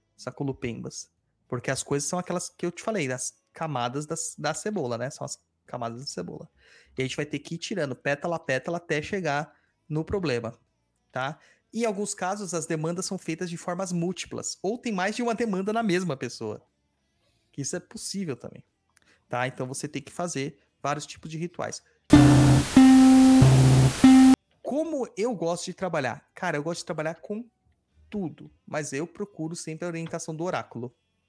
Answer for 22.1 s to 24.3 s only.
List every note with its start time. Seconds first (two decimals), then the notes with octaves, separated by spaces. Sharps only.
22.13 E1 D2 C3 D4
22.77 C4
23.41 D2 C3
24.04 C4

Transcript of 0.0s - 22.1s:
saculupembas. Porque as coisas são aquelas que eu te falei, das camadas das, da cebola, né? São as camadas da cebola. E a gente vai ter que ir tirando pétala a pétala até chegar no problema, tá? Em alguns casos as demandas são feitas de formas múltiplas, ou tem mais de uma demanda na mesma pessoa. Que isso é possível também tá? Então você tem que fazer vários tipos de rituais.